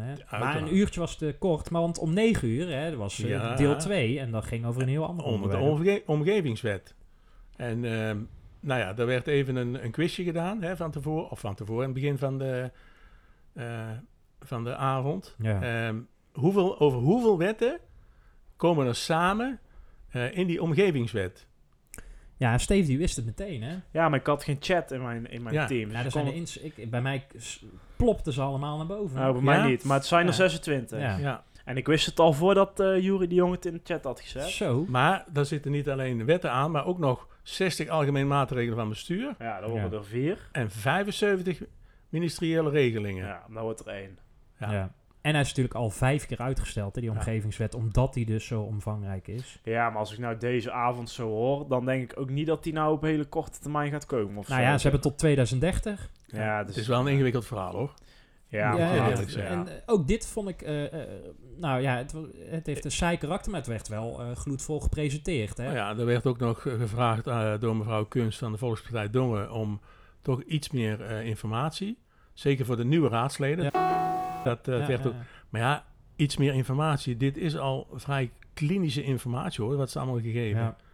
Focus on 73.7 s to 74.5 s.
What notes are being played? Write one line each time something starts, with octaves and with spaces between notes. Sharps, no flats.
E3 F#4
E3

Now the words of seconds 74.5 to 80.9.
Dat werd ook, maar ja, iets meer informatie. Dit is al vrij klinische informatie hoor, wat ze allemaal gegeven.